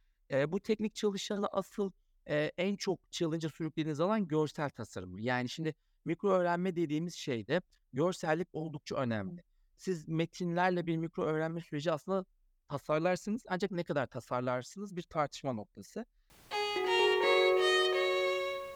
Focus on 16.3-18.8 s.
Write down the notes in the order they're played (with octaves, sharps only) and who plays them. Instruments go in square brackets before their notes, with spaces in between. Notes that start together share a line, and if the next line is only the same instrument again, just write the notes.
[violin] G#4
[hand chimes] F#4
[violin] A#4
[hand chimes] G#4
[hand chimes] F#4 A#4 [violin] C#5
[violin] D#5
C#5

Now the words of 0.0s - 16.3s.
E, bu teknik çalışanı asıl e, en çok challenge'a sürüklediğiniz alan görsel tasarım. Yani şimdi mikro öğrenme dediğimiz şeyde görsellik oldukça önemli. Siz metinlerle bir mikro öğrenme süreci aslında tasarlarsınız ancak ne kadar tasarlarsınız bir tartışma noktası.